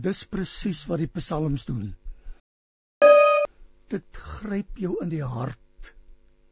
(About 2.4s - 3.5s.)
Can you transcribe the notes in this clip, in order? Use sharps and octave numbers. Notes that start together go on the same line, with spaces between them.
D5 D#5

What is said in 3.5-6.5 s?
Dit gryp jou in die hart.